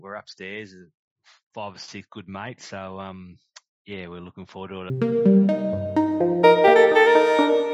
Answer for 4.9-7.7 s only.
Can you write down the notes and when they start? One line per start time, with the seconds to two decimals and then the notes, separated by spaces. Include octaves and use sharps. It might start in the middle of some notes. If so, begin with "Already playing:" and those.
Already playing: C3
5.01 A#3
5.25 G3
5.49 D#4
5.73 G2
5.96 D#4
6.20 F3
6.44 D#4 A#4
6.64 A#3 G4
6.76 A4
6.92 D#4 A4
7.07 A#4
7.15 D#4
7.39 D4